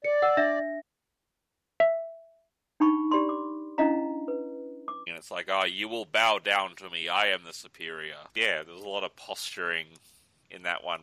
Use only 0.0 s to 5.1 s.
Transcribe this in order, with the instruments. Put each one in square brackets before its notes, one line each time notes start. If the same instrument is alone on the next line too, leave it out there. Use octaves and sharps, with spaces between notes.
[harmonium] D5 [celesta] C#7
[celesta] F#5 E6
D4 E5 A#6
[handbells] E5
[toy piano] D4 D#4 G5 B5 C#6
G4 D5 B5 C6
D6
C#4 D4 E4 D#5 F5 A#5
B4
D6